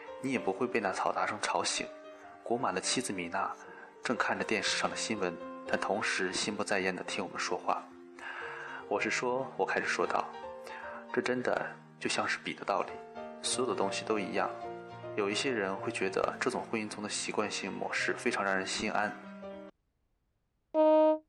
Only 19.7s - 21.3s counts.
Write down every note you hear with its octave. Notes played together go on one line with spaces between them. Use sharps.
D#4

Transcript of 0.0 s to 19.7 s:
你也不会被那嘈杂声吵醒。古马的妻子米娜正看着电视上的新闻，但同时心不在焉地听我们说话。我是说，我开始说道：“这真的就像是比的道理，所有的东西都一样。有一些人会觉得这种婚姻中的习惯性模式非常让人心安，